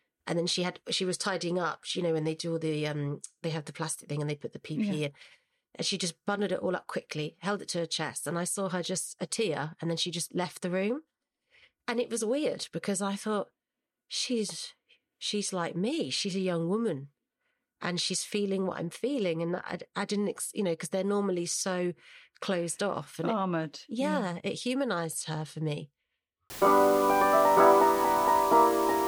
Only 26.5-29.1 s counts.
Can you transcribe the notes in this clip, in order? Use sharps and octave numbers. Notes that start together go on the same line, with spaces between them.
G3 B3 D4 F#5
G5
D5
E5
A#5
G3 B3 E4 F#5
A#5
B5
A#5
A#3 E4 A#5
A#5